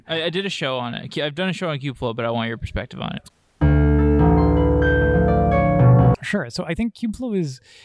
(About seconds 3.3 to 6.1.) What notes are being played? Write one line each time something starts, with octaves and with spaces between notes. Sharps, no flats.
D2
A4
A1
C6
B4
G6
A3
F3
D5
C#5
B2
C2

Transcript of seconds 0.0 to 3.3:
Okay. I, I, did a show on it. I've done a show on Kubeflow, but I want your perspective on it.